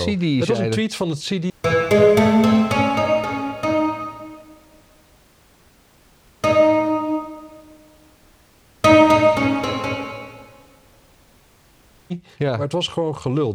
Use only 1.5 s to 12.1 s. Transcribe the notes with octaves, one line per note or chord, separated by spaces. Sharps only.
E3
G#3
A3
C4
C#4
D#4
C#4
D#4
D#4
D#4
D#4
C#4
C4
C#4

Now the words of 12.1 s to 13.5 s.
Ja. maar het was gewoon gelul.